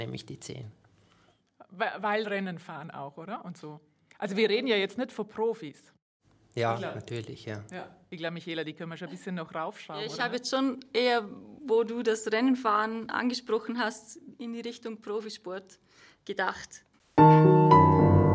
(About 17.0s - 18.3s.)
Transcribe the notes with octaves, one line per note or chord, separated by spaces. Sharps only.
D#3 A5
F#3
F#2 B5
G1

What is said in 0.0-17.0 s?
nehme ich die 10. Weil Rennen fahren auch, oder? Und so. Also wir reden ja jetzt nicht von Profis. Ja, glaub, natürlich, ja. ja. Ich glaube, Michaela, die können wir schon ein bisschen noch raufschrauben. Ja, ich habe jetzt schon eher, wo du das Rennenfahren angesprochen hast, in die Richtung Profisport gedacht